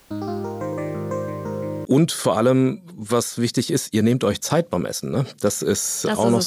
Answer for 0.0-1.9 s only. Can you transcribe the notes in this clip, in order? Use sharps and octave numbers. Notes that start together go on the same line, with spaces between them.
G#2 D#4
G4
G#2 F4
G#2 A#4
D#3 C5
C5
D#3 D5
G#2
D#3 C5
D#3
G#2 A#4
D#3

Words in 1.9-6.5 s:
Und vor allem, was wichtig ist, ihr nehmt euch Zeit beim Essen. Ne? Das ist das auch ist noch es.